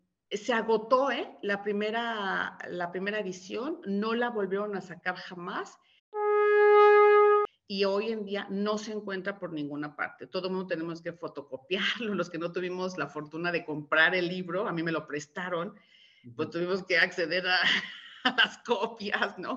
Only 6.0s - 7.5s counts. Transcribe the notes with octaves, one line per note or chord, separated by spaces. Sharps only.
G#4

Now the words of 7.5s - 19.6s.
y hoy en día no se encuentra por ninguna parte. Todo el mundo tenemos que fotocopiarlo, los que no tuvimos la fortuna de comprar el libro, a mí me lo prestaron, pues tuvimos que acceder a, a las copias, ¿no?